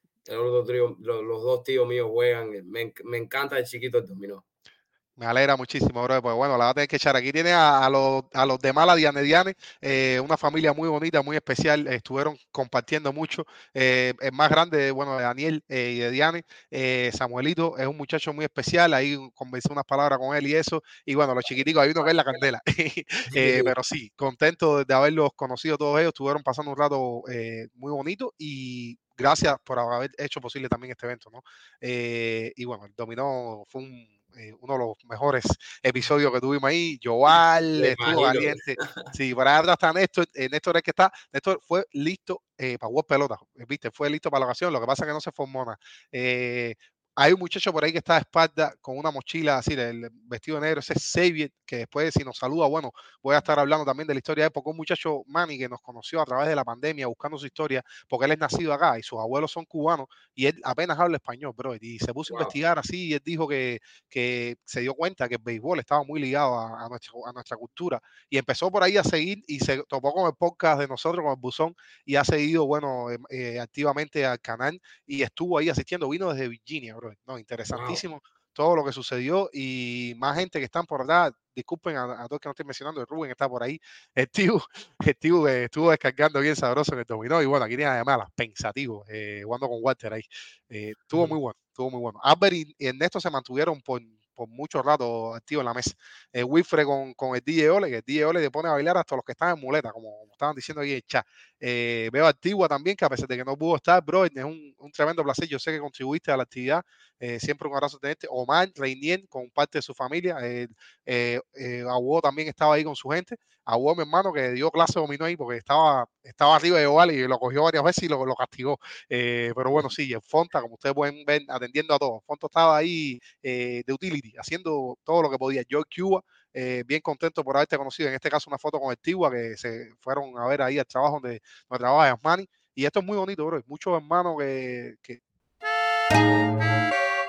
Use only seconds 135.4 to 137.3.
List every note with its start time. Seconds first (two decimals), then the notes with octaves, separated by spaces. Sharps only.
135.64 A4 F5
136.10 A2 D#4 G#4 A#5
136.60 E4 F5
136.91 G4 C#5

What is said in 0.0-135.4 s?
los dos, tíos, los, los dos tíos míos juegan, me, me, encanta el chiquito el dominó. Me alegra muchísimo, bro. Pues bueno, la va a tener que echar. Aquí tiene a, a los, a los de Mala Diane Diane, eh, una familia muy bonita, muy especial. Estuvieron compartiendo mucho. Eh, el más grande, bueno, de Daniel eh, y de Diane, eh, Samuelito, es un muchacho muy especial. Ahí conversé unas palabras con él y eso. Y bueno, los chiquiticos, hay uno que es la candela. Eh, pero sí, contento de haberlos conocido todos ellos. Estuvieron pasando un rato eh, muy bonito y gracias por haber hecho posible también este evento, ¿no? y bueno, el dominó fue un eh, uno de los mejores episodios que tuvimos ahí. Joal, estuvo valiente. Sí, para atrás está Néstor. Eh, Néstor es que está. Néstor fue listo eh, para jugar pelota. Viste, fue listo para la ocasión. Lo que pasa es que no se formó nada. Hay un muchacho por ahí que está de espalda con una mochila así, el vestido negro, ese es Xavier, que después si nos saluda, bueno, voy a estar hablando también de la historia de época, un muchacho Manny que nos conoció a través de la pandemia buscando su historia, porque él es nacido acá y sus abuelos son cubanos y él apenas habla español, bro, y se puso wow. a investigar así y él dijo que, que se dio cuenta que el béisbol estaba muy ligado a, a, nuestra, a nuestra cultura y empezó por ahí a seguir y se topó con el podcast de nosotros, con el buzón y ha seguido, bueno, eh, activamente al canal y estuvo ahí asistiendo, vino desde Virginia, bro. No, interesantísimo wow. todo lo que sucedió y más gente que están por acá. Disculpen a, a todos que no estoy mencionando, el Rubén está por ahí. El tío, el tío eh, estuvo descargando bien sabroso en el dominó y bueno, aquí tiene además las pensativos, eh, jugando con Walter ahí. Eh, estuvo mm. muy bueno, estuvo muy bueno. Albert y, y Ernesto se mantuvieron por por mucho rato activo en la mesa. Eh, Wilfred con, con el DJ Ole, que el DJ Ole le pone a bailar hasta los que están en muleta, como, estaban diciendo ahí en chat. Eh, veo a Antigua también, que a pesar de que no pudo estar, bro, es un, un tremendo placer. Yo sé que contribuiste a la actividad. Eh, siempre un abrazo tenerte. Omar Reinien, con parte de su familia. Eh, eh, Aguó también estaba ahí con su gente. Aguó, mi hermano, que dio clase dominó ahí porque estaba, estaba arriba de Oval y lo cogió varias veces y lo, lo castigó. pero bueno, sí, el Fonta, como ustedes pueden ver, atendiendo a todos. Fonta estaba ahí de utility, haciendo todo lo que podía. Yo, Cuba, eh, bien contento por haberte conocido. En este caso, una foto con el Tigua que se fueron a ver ahí al trabajo donde, donde trabaja Yasmani. Y esto es muy bonito, bro. Muchos hermanos que, que,